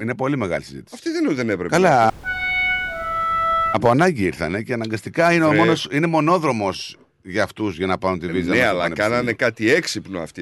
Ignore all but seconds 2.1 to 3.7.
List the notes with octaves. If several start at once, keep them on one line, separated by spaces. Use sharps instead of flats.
F#5
E5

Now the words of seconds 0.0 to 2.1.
Είναι πολύ μεγάλη συζήτηση. Αυτοί δεν είναι ότι δεν έπρεπε να Καλά, έρθουν.